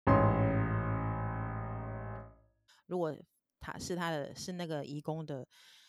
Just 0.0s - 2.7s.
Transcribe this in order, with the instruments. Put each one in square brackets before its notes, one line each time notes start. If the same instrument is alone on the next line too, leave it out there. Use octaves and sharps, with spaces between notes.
[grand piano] A1 G#2 C#4 C#5 C6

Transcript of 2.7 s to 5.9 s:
如果他是他的是那个义工的